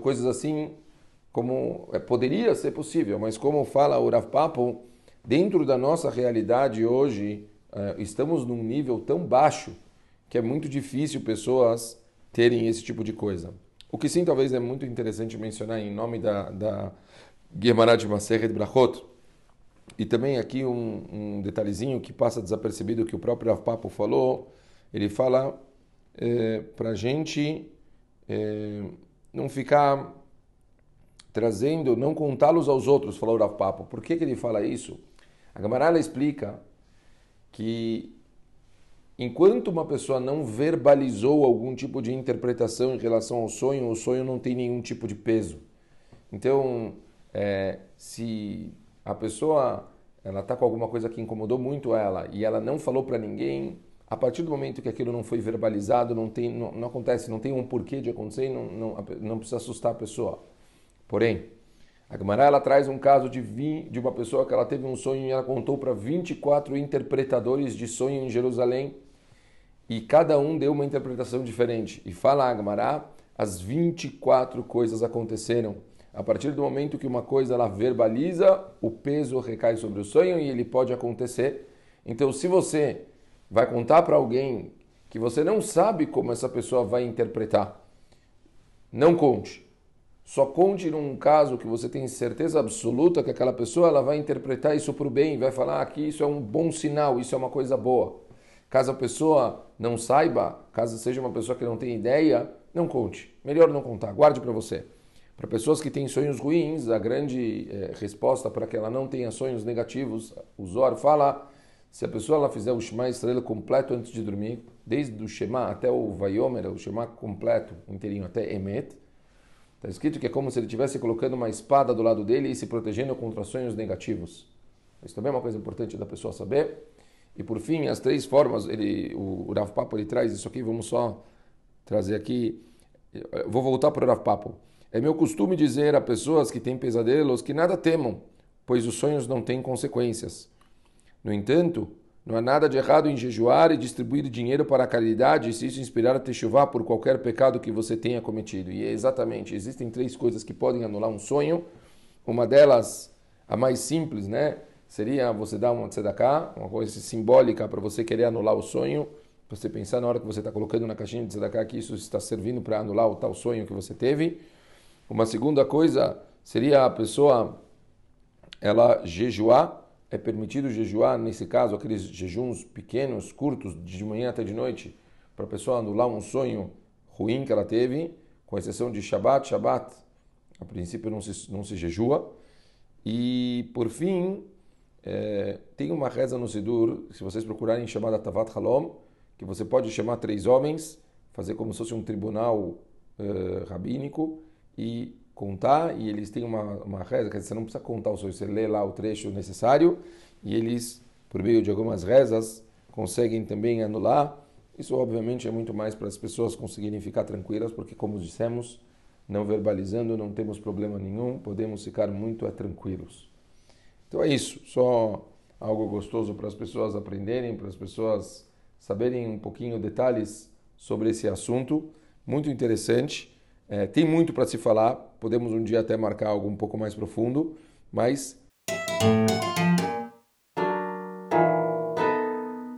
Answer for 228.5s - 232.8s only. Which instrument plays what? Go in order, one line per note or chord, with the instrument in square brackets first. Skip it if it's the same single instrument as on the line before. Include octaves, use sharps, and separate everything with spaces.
[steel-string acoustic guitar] E5
E4
A2
F#5
F4
F3
A#2
[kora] F#3 D4 A#4
A#2 D#3 E3
B3 D#4 A4 B4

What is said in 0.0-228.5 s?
coisas assim, como é, poderia ser possível, mas como fala o Rav Papo, dentro da nossa realidade hoje, é, estamos num nível tão baixo que é muito difícil pessoas terem esse tipo de coisa. O que sim talvez é muito interessante mencionar em nome da, da de Maseret Brachot, e também aqui um, um, detalhezinho que passa desapercebido que o próprio Rav Papo falou, ele fala é, para a gente é, não ficar trazendo, não contá-los aos outros, falou o Rav Papo. Por que, que ele fala isso? A Gemara explica que Enquanto uma pessoa não verbalizou algum tipo de interpretação em relação ao sonho, o sonho não tem nenhum tipo de peso. Então, é, se a pessoa ela está com alguma coisa que incomodou muito ela e ela não falou para ninguém, a partir do momento que aquilo não foi verbalizado, não, tem, não, não acontece, não tem um porquê de acontecer, não, não, não precisa assustar a pessoa. Porém, a Gemara ela traz um caso de, de uma pessoa que ela teve um sonho e ela contou para 24 interpretadores de sonho em Jerusalém e cada um deu uma interpretação diferente. E fala Agmará, as 24 coisas aconteceram. A partir do momento que uma coisa ela verbaliza, o peso recai sobre o sonho e ele pode acontecer. Então, se você vai contar para alguém que você não sabe como essa pessoa vai interpretar, não conte. Só conte num caso que você tem certeza absoluta que aquela pessoa ela vai interpretar isso para o bem, vai falar que isso é um bom sinal, isso é uma coisa boa. Caso a pessoa não saiba, caso seja uma pessoa que não tem ideia, não conte. Melhor não contar, guarde para você. Para pessoas que têm sonhos ruins, a grande é, resposta para que ela não tenha sonhos negativos, o Zor fala, se a pessoa ela fizer o Shema estrela completo antes de dormir, desde o Shema até o Vayomer, o Shema completo, inteirinho, até Emet, Está escrito que é como se ele estivesse colocando uma espada do lado dele e se protegendo contra sonhos negativos. Isso também é uma coisa importante da pessoa saber. E por fim, as três formas, ele, o Rav Papo ele traz isso aqui, vamos só trazer aqui. Eu vou voltar para o Rav Papo. É meu costume dizer a pessoas que têm pesadelos que nada temam, pois os sonhos não têm consequências. No entanto, não há nada de errado em jejuar e distribuir dinheiro para a caridade se isso inspirar a techuvá por qualquer pecado que você tenha cometido. E é exatamente, existem três coisas que podem anular um sonho. Uma delas, a mais simples, né? Seria você dar uma tzedakah, uma coisa simbólica para você querer anular o sonho. Você pensar na hora que você está colocando na caixinha de tzedakah que isso está servindo para anular o tal sonho que você teve. Uma segunda coisa seria a pessoa ela jejuar é permitido jejuar, nesse caso, aqueles jejuns pequenos, curtos, de manhã até de noite, para a pessoa anular um sonho ruim que ela teve, com exceção de Shabbat. Shabbat, a princípio, não se, não se jejua. E, por fim, é, tem uma reza no Sidur, se vocês procurarem, chamada Tavat Halom, que você pode chamar três homens, fazer como se fosse um tribunal é, rabínico e contar, e eles têm uma, uma reza, quer dizer, você não precisa contar o sonho, você lê lá o trecho necessário, e eles, por meio de algumas rezas, conseguem também anular. Isso, obviamente, é muito mais para as pessoas conseguirem ficar tranquilas, porque, como dissemos, não verbalizando, não temos problema nenhum, podemos ficar muito é, tranquilos. Então é isso, só algo gostoso para as pessoas aprenderem, para as pessoas saberem um pouquinho detalhes sobre esse assunto, muito interessante. É, tem muito para se falar, podemos um dia até marcar algo um pouco mais profundo, mas